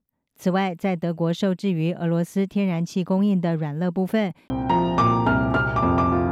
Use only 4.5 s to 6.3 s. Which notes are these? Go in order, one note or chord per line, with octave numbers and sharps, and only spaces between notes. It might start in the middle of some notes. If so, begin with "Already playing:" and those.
Already playing: C2 A#2 C4 G5
F3 A#5
A#2 D6
C2 F6
C3 F6
D6
F2
D6
F4